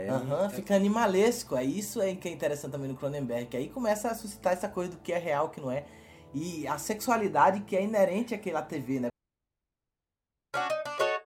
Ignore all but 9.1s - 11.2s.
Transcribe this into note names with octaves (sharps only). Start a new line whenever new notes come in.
C#4 D4 F#4
D#4
D4
F#4 A4 C#5 D#5